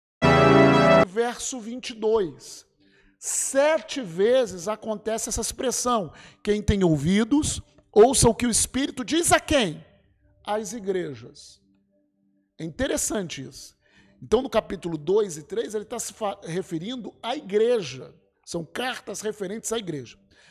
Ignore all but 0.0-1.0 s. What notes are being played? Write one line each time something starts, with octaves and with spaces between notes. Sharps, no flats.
E2 C#3 G3 E5
E5